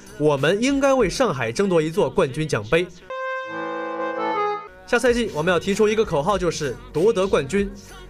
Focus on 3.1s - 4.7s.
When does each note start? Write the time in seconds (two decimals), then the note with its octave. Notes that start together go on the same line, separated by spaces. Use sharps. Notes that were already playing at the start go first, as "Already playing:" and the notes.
Already playing: C5
3.45 A2 E3
3.99 C5
4.18 A4
4.35 G#4